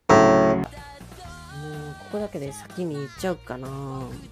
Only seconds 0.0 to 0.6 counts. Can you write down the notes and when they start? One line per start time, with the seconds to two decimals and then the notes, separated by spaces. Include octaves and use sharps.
0.09 D2 A2 C#3 F#3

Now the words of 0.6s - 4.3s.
もうここだけで先に言っちゃうかな。